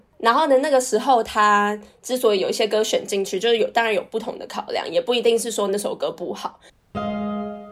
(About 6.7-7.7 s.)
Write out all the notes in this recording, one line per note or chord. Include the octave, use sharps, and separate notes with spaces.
G#3 D#5 F5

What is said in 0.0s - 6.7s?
然后呢，那个时候他之所以有一些歌选进去，就是有当然有不同的考量，也不一定是说那首歌不好。